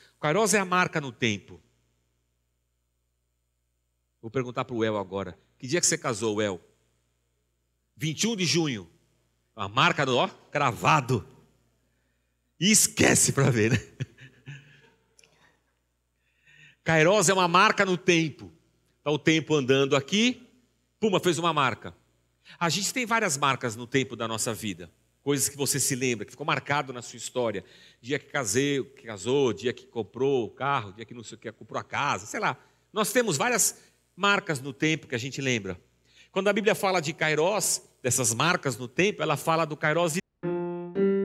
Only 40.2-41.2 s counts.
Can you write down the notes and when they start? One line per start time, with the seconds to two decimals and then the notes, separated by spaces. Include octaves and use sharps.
40.43 F3
40.95 G3